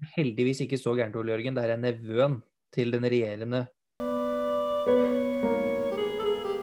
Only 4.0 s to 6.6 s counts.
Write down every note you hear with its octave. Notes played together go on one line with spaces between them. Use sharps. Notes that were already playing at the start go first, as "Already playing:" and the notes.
Already playing: B3 B4 D5
B3 B4 C#5
D5
C#5
A#3 A#4
G4
G#4
A4
G#4
G4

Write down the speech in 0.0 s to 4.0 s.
Heldigvis ikke så gærent, Ole Jørgen. Det er nevøen til den regjerende